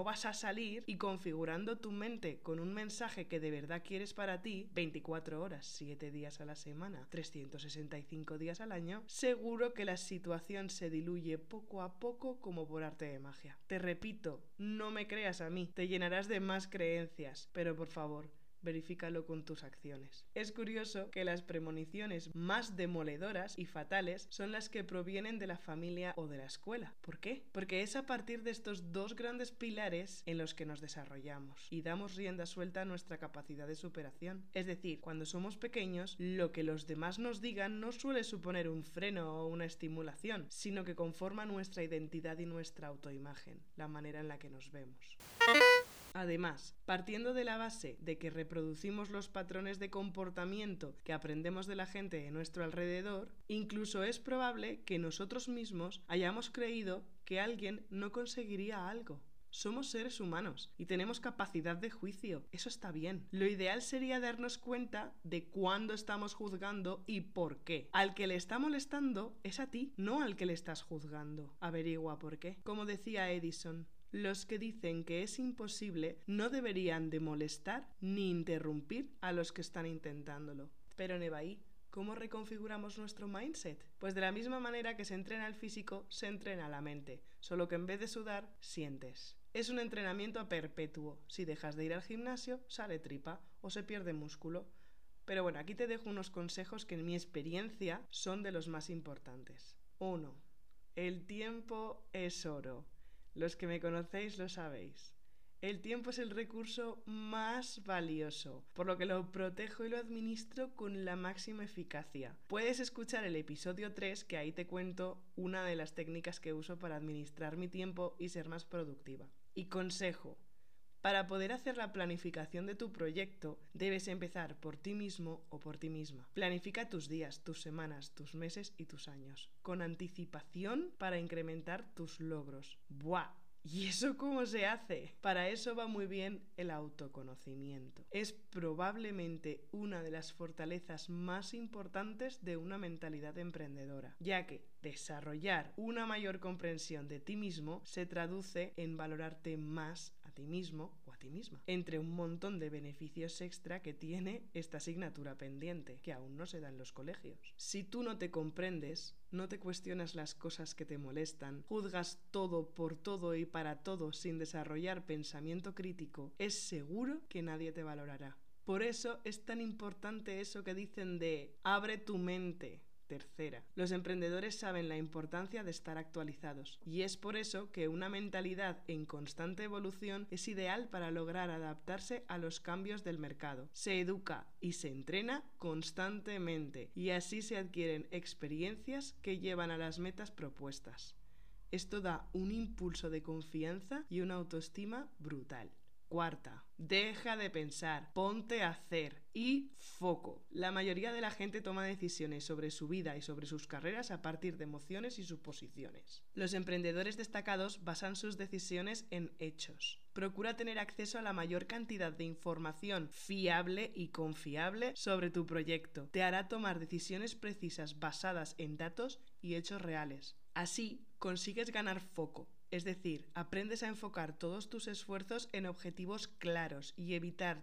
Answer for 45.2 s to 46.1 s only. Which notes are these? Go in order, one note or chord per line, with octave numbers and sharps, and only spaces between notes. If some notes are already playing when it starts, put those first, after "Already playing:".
A#4
A#3
D4
B4